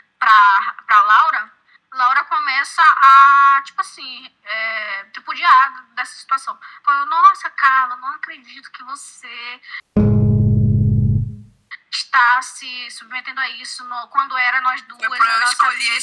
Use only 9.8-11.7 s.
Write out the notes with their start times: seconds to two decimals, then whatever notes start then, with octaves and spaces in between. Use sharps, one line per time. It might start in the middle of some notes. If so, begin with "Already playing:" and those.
9.97 F#1 F#2 A2 G#3